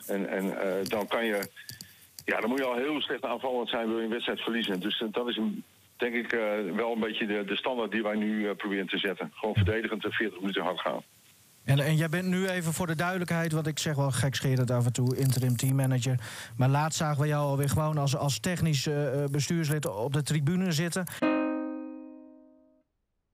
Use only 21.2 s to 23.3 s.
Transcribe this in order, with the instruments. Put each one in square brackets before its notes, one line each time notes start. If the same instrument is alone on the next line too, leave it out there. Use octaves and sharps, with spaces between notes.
[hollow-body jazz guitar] C4 D#4